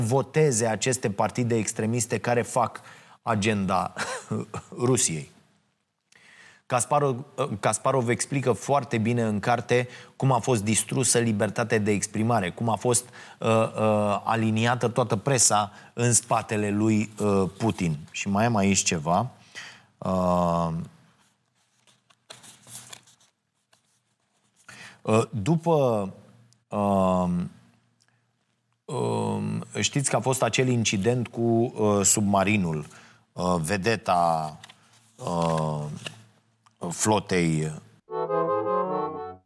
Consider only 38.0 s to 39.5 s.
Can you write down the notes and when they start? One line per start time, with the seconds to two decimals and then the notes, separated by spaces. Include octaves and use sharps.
38.10 E3 F#4 A4
38.28 E3 G#4 C5
38.47 A2 G#4 C5
38.65 F#3 G#4 C5
38.84 D#3
38.89 F#4 A4
39.01 F#2
39.13 F#4 A4
39.19 F#2